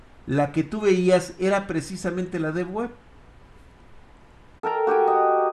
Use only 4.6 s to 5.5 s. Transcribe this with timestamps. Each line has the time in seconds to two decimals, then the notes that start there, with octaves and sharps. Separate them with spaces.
4.63 A4 A#4 G5 A#5
4.87 F#4 G4 G5 G#5
5.07 D#5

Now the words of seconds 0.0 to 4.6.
La que tú veías era precisamente la Dev Web.